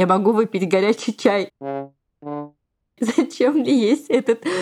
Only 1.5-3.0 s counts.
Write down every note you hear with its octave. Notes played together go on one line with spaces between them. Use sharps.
C#3
D3